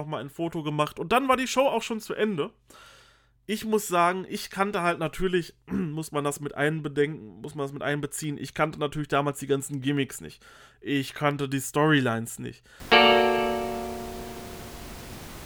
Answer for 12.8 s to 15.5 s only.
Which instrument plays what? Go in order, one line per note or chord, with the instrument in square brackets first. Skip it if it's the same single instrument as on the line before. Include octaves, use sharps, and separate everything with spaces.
[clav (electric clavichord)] A#3 F#4 A4 D5